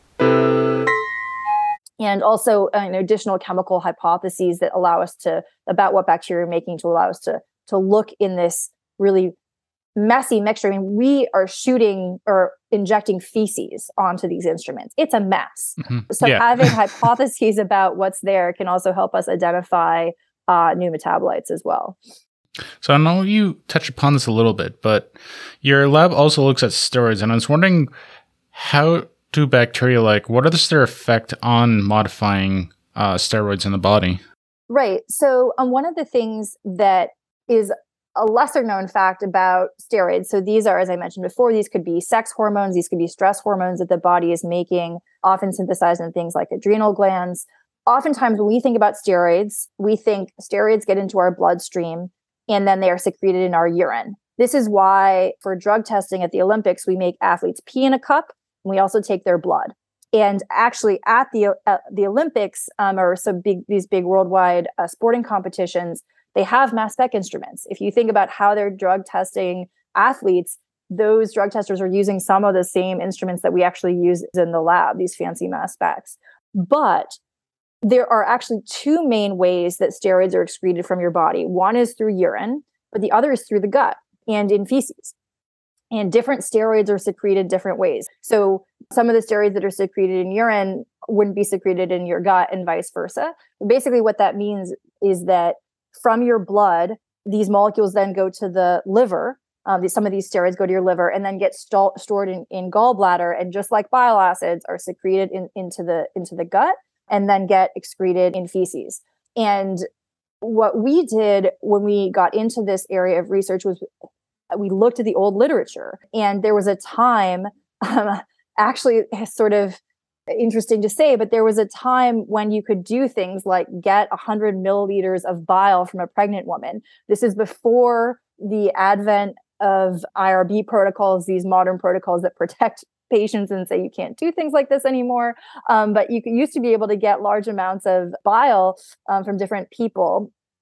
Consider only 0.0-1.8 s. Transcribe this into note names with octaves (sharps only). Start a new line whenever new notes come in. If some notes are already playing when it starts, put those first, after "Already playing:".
C3 E4 A4 B4
C6 A#6 B6
G#5